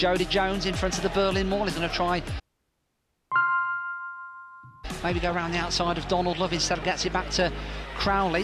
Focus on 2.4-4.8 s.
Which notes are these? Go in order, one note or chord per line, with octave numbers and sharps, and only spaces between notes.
C6 F6